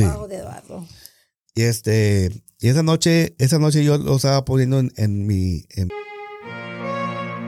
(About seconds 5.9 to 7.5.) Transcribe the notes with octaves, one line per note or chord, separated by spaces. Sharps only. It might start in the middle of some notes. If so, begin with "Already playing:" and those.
Already playing: G#4
A#2 F3 A#3 A#4
C#5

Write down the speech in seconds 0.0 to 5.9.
Lo hago de Eduardo. Y este, y esa noche, esa noche yo lo estaba poniendo en, en mi, en